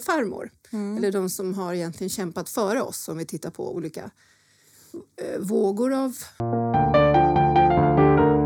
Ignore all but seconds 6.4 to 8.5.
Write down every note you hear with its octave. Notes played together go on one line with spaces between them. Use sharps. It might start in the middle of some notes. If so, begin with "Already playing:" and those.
Already playing: A#2
A#3
D2 G5
D3 D5
F3 G5
D2 G5
F3 G5
F5
D2
F5
D3 G4
D2 A#4